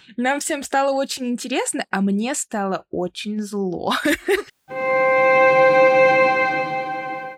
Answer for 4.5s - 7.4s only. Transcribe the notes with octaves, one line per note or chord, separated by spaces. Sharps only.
C5 G5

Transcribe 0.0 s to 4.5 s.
Нам всем стало очень интересно, а мне стало очень зло.